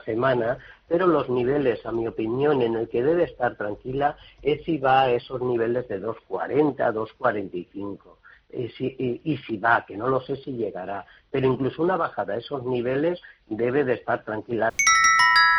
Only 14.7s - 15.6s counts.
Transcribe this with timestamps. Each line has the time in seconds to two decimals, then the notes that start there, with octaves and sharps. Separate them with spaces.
14.79 C#7
14.87 E6 B6
14.95 A#6
15.04 E6 B6
15.19 B5 A#6
15.36 E6 G#6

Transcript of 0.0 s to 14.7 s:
semana, pero los niveles, a mi opinión, en el que debe estar tranquila es si va a esos niveles de 2.40, 2.45 y si, y, si va, que no lo sé si llegará, pero incluso una bajada a esos niveles debe de estar tranquila.